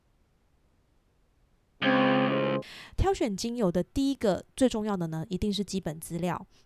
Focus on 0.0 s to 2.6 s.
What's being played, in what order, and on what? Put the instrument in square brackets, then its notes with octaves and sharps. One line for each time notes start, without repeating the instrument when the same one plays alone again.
[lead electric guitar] C#2 [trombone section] C#3 C4
[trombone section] A1 G#3 C5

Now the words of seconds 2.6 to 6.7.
挑选精油的第一个最重要的呢，一定是基本资料。